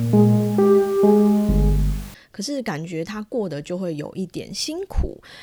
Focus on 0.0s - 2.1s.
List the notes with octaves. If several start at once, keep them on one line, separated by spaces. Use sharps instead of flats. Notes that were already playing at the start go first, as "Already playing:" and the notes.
Already playing: A#2
G#3
G4
G#3
G1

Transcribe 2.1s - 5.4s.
可是感觉他过得就会有一点辛苦。